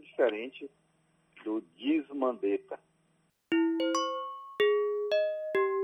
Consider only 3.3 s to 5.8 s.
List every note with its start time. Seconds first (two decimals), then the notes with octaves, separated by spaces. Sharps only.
3.52 E4
3.80 C5
3.95 C#6
4.60 G#4
5.12 D#5
5.55 G4